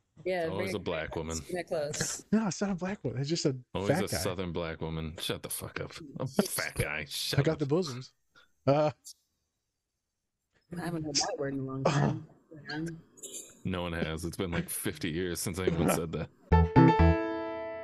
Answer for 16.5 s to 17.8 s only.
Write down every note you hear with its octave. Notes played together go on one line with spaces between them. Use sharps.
E2 A4
C3 E3 A4
A4
E2 E4